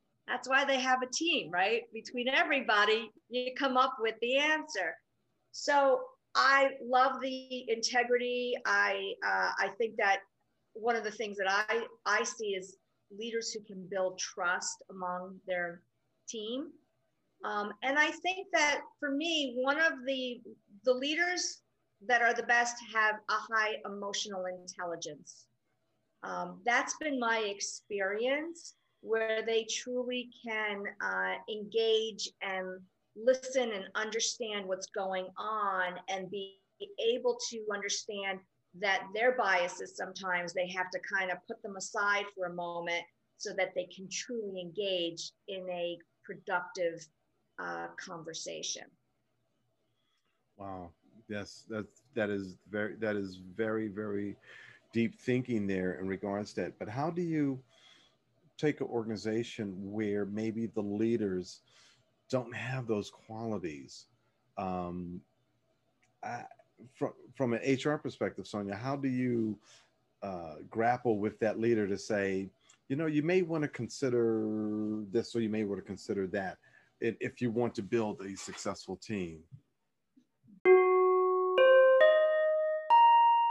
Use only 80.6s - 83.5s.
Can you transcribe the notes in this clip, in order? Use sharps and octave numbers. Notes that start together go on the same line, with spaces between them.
F#4
C5
D#5
A#5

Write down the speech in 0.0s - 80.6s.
That's why they have a team, right? Between everybody, you come up with the answer. So I love the integrity. I uh, I think that one of the things that I I see is leaders who can build trust among their team. Um, and I think that for me, one of the the leaders that are the best have a high emotional intelligence. Um, that's been my experience. where they truly can uh, engage and listen and understand what's going on and be able to understand that their biases sometimes they have to kind of put them aside for a moment so that they can truly engage in a productive uh, conversation. Wow. Yes, that's that is very that is very very deep thinking there in regards to that. But how do you take an organization where maybe the leaders don't have those qualities? Um, I, from from an HR perspective, Sonia, how do you uh, grapple with that leader to say, you know, you may want to consider this or you may want to consider that if you want to build a successful team?